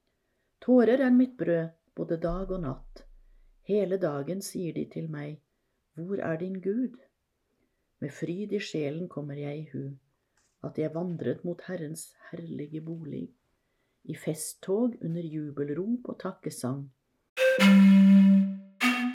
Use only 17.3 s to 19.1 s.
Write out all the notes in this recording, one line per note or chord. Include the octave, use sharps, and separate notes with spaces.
C5
G3
B3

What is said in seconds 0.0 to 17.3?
Tårer er mitt brød, både dag og natt. Hele dagen sier de til meg, Hvor er din Gud? Med fryd i sjelen kommer jeg i hu, at jeg vandret mot Herrens herlige bolig, i festtog under jubelrop og takkesang,